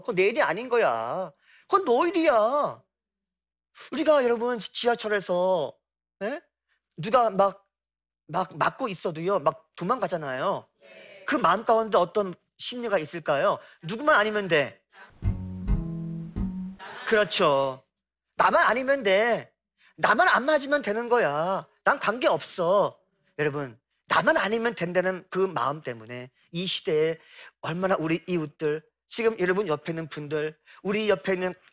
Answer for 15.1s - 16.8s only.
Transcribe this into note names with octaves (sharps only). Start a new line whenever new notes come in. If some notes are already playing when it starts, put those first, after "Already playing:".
F#2 F#3
E3 G#3
F#3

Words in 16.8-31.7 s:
그렇죠. 나만 아니면 돼. 나만 안 맞으면 되는 거야. 난 관계 없어. 여러분, 나만 아니면 된다는 그 마음 때문에 이 시대에 얼마나 우리 이웃들, 지금 여러분 옆에 있는 분들, 우리 옆에 있는